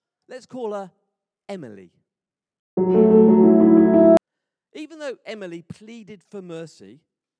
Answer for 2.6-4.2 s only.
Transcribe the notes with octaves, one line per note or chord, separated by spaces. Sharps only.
F#3
A3
A3
F#3
E4
E4
E4
E4